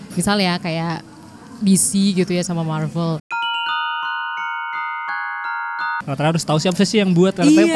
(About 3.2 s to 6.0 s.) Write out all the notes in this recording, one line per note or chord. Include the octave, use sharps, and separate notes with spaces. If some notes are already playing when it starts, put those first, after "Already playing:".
A#5 F6 D#7
F#7
F7
A#5 D#6 F#6
C6 F#6
A#5 F6 C#7
A#5 D#6 F#6 C7
G#5 C#6 F#6 G#6
A#5 F6
A#5 D#6 F#6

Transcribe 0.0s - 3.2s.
misalnya kayak DC gitu ya sama Marvel.